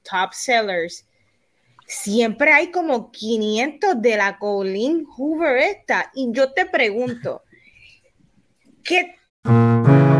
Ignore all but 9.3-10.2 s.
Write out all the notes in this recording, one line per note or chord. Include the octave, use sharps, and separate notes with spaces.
A#2
C#3 E3